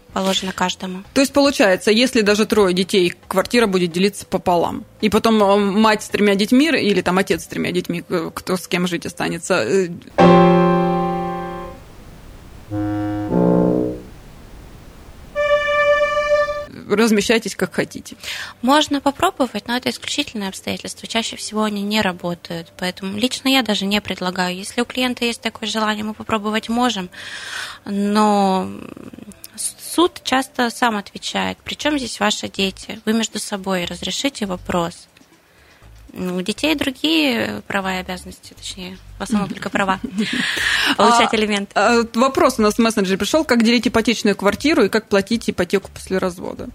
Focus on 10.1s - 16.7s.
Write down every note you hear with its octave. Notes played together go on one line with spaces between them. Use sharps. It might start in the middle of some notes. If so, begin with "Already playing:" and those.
F3 C4 G4 C5 C#5
G#2
B1 F3
D5